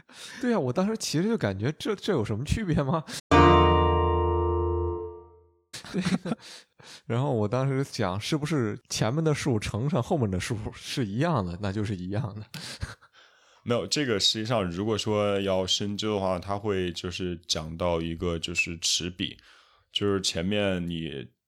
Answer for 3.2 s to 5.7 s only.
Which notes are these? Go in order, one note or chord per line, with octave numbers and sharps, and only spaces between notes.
E2 D3 F3 F4 A#4 D#5 A#5 D6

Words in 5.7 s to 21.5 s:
对然后我当时想，是不是前面的数乘上后面的数是一样的，那就是一样的。没有这个，实际上如果说要深究的话，它会就是讲到一个就是齿比，就是前面你